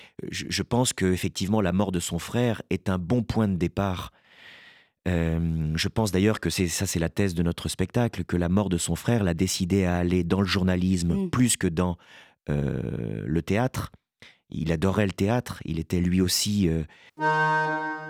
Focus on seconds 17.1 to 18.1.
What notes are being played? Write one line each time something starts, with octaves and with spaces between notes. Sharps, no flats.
D#3 D#4